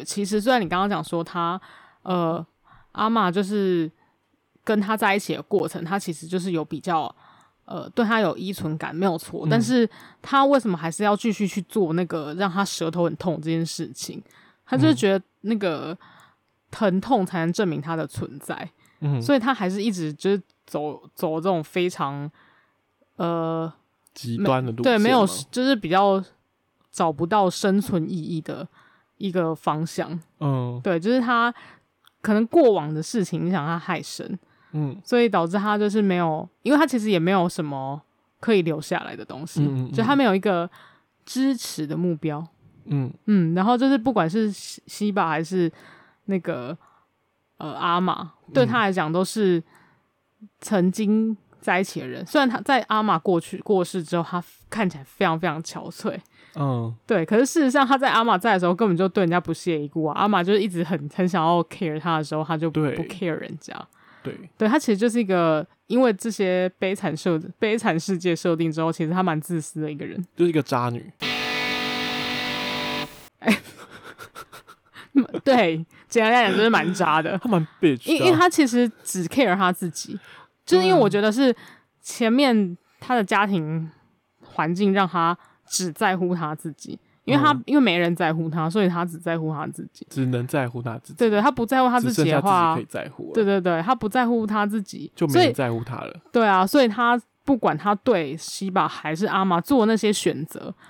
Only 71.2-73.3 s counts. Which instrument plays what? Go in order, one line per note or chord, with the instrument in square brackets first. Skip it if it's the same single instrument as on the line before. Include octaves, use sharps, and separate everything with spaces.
[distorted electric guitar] D3 B3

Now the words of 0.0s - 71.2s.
其实，虽然你刚刚讲说他，呃，阿玛就是跟他在一起的过程，他其实就是有比较，呃，对他有依存感，没有错。嗯、但是他为什么还是要继续去做那个让他舌头很痛这件事情？他就是觉得那个疼痛才能证明他的存在。嗯，所以他还是一直就是走走这种非常，呃。极端的路对，没有，就是比较找不到生存意义的一个方向。嗯，对，就是他可能过往的事情影响他太深，嗯，所以导致他就是没有，因为他其实也没有什么可以留下来的东西，嗯，嗯，就他没有一个支持的目标，嗯嗯，然后就是不管是西巴还是那个呃阿玛，对他来讲都是曾经。在一起的人，虽然他在阿玛过去过世之后，他看起来非常非常憔悴，嗯，对。可是事实上，他在阿玛在的时候，根本就对人家不屑一顾啊。阿玛就是一直很很想要 care 他的时候，他就不 care 人家。对，对他其实就是一个因为这些悲惨设悲惨世界设定之后，其实他蛮自私的一个人，就是一个渣女。